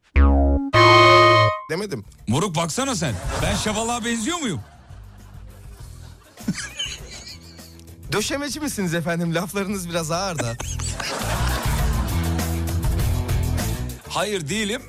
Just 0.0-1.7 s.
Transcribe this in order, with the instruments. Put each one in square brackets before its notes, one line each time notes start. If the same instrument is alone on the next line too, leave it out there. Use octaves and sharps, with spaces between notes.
[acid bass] C#2 [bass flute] C#4
[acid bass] A2 [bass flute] F4 [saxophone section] D#5 [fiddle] C6 C#6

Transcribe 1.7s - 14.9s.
demedim. Moruk baksana sen. Ben şapalağa benziyor muyum? Döşemeci misiniz efendim? Laflarınız biraz ağır da. Hayır değilim